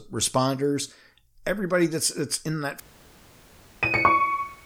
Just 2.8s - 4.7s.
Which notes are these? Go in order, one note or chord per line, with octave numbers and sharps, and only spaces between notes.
D#7
C#7
C#6